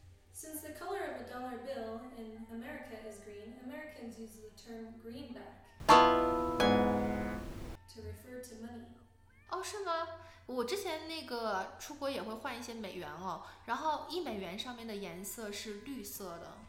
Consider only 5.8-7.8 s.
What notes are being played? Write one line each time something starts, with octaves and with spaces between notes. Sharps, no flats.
B3 E4 F4 D#5 A5 C#6
G#2 B3 D5 G#5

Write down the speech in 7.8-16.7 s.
to refer to money. 哦，是吗？我之前那个出国也会换一些美元哦，然后一美元上面的颜色是绿色的。